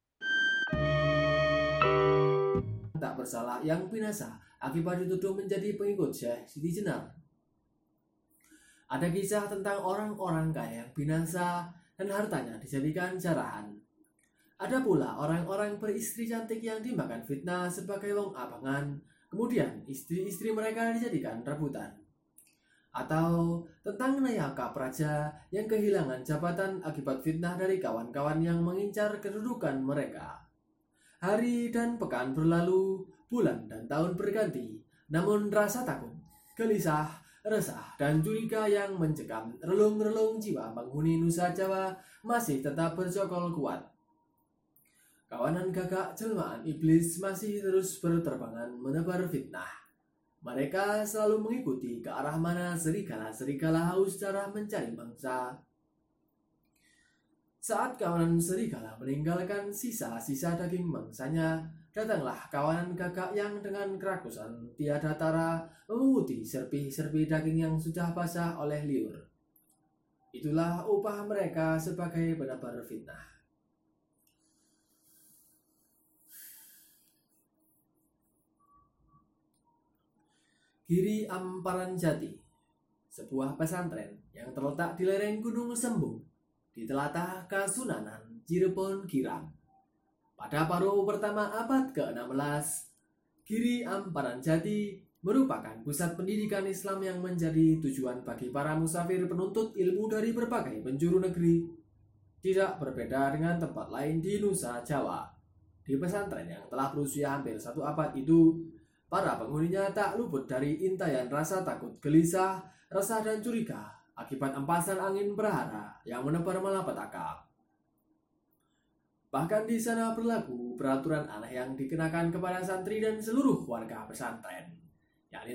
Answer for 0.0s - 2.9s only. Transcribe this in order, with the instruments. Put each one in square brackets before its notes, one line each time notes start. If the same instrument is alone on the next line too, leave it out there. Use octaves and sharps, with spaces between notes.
[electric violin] G6
[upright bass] C#2 [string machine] D3 C#6 [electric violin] D#5
[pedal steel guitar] G4 B4 E6
[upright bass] A1 G#2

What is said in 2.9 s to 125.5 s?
tak bersalah yang binasa akibat dituduh menjadi pengikut Syekh Siti Jenar. Ada kisah tentang orang-orang kaya yang binasa dan hartanya dijadikan jarahan. Ada pula orang-orang beristri cantik yang dimakan fitnah sebagai wong abangan, kemudian istri-istri mereka dijadikan rebutan atau tentang Nayaka Praja yang kehilangan jabatan akibat fitnah dari kawan-kawan yang mengincar kedudukan mereka. Hari dan pekan berlalu, bulan dan tahun berganti, namun rasa takut, gelisah, resah, dan curiga yang mencekam relung-relung jiwa penghuni Nusa Jawa masih tetap bercokol kuat. Kawanan gagak jelmaan iblis masih terus berterbangan menebar fitnah. Mereka selalu mengikuti ke arah mana serigala-serigala haus darah mencari mangsa. Saat kawanan serigala meninggalkan sisa-sisa daging mangsanya, datanglah kawanan gagak yang dengan kerakusan tiada tara memunguti serpi-serpi daging yang sudah basah oleh liur. Itulah upah mereka sebagai penebar fitnah. Giri Amparan Jati, sebuah pesantren yang terletak di lereng Gunung Sembung, di telatah Kasunanan, Cirebon, Girang. Pada paruh pertama abad ke-16, Giri Amparan Jati merupakan pusat pendidikan Islam yang menjadi tujuan bagi para musafir penuntut ilmu dari berbagai penjuru negeri. Tidak berbeda dengan tempat lain di Nusa Jawa. Di pesantren yang telah berusia hampir satu abad itu, Para penghuninya tak luput dari intayan rasa takut, gelisah, resah dan curiga akibat empasan angin berhara yang menebar malapetaka. Bahkan di sana berlaku peraturan aneh yang dikenakan kepada santri dan seluruh warga pesantren, yakni